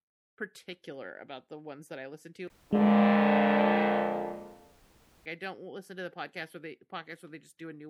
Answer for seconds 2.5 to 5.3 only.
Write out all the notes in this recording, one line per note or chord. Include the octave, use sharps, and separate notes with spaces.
F2 A#2 D3 G#3